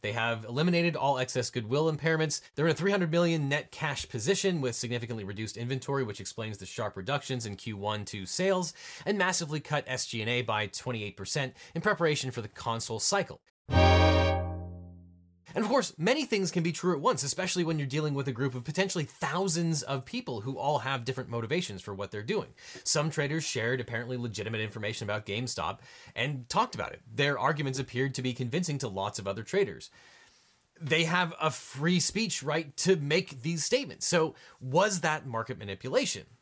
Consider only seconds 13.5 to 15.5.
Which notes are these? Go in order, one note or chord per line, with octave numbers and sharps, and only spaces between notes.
F2 D#4 G4 C#5 G5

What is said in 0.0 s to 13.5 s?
They have eliminated all excess goodwill impairments. They're in a 300 million net cash position with significantly reduced inventory, which explains the sharp reductions in Q1 to sales, and massively cut SG&A by 28% in preparation for the console cycle.